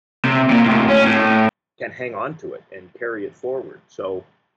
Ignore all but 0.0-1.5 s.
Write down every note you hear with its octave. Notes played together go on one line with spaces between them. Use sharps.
C3
A#2
D2 A2
C#4
A2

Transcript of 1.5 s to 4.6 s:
can hang on to it and carry it forward. So